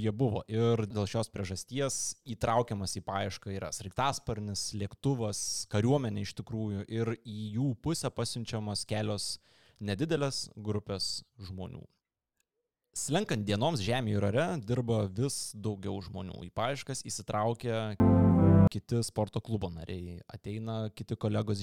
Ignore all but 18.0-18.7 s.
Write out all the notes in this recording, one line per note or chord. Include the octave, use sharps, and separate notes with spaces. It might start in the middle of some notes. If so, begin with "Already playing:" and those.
Already playing: G1 G2 F3 A3 C4
G1 G2 E3 G3